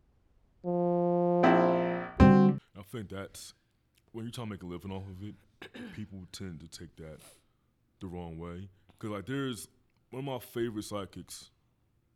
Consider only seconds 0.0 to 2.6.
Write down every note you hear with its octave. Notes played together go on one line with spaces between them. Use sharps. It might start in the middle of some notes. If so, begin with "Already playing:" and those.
F3
A#1 C4 E4
D3 G3 C4 F#4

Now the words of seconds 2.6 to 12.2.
I think that's when you're trying to make a living off of it, people tend to take that the wrong way. Because like there's one of my favorite psychics